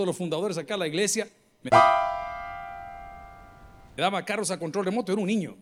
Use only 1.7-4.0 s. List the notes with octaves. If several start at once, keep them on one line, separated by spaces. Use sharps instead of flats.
E5 F5 G5 B5 D6 D#6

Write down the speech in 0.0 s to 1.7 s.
de los fundadores acá de la iglesia, me